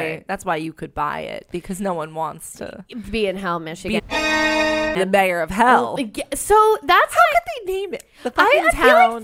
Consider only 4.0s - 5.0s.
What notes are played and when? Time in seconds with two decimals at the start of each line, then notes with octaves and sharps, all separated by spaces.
4.10 A3 D#4 A#5 D#6 A#6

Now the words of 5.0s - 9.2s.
be the mayor of Hell. So that's How could they name it? The I, fucking I feel town.